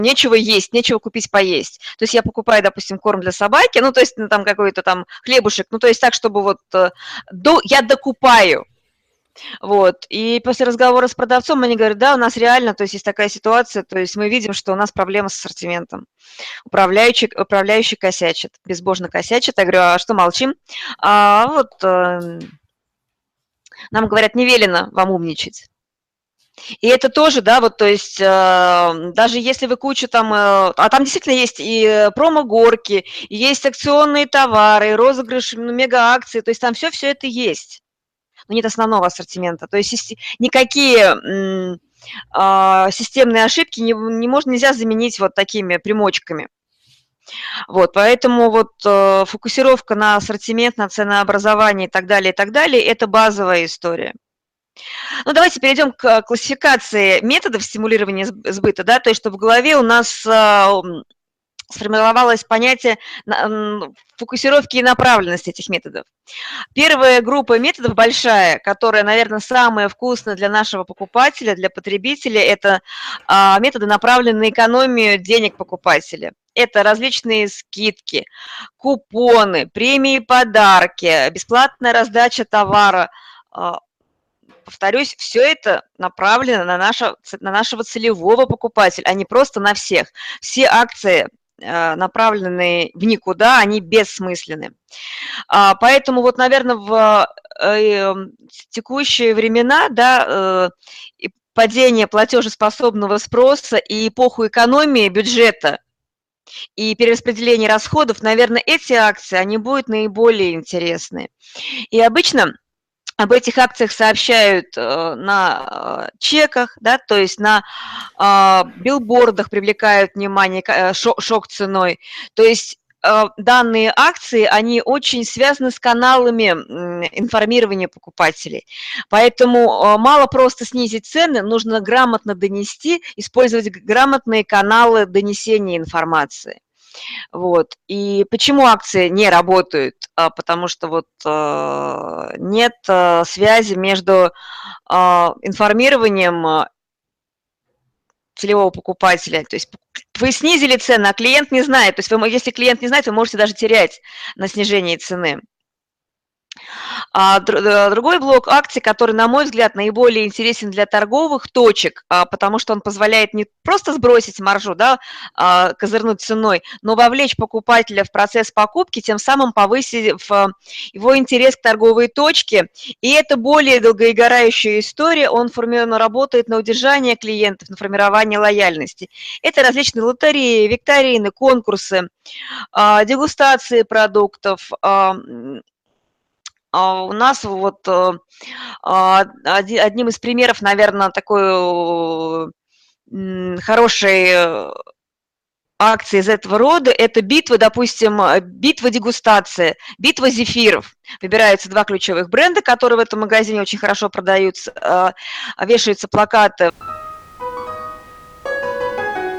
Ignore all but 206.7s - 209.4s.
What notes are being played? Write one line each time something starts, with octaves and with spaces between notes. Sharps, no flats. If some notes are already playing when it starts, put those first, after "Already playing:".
E6
D#5 D#6
B4 B5
C#6
D#5 D#6
C#5 C#6
B4 B5
B4 B5
G#4 G#5
F#4 F#5